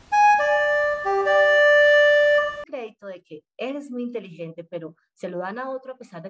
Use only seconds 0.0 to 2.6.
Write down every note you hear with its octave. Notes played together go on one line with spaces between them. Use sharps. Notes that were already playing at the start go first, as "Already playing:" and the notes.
G#5
D5
G4
D5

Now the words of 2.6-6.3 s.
crédito de que eres muy inteligente, pero se lo dan a otro a pesar de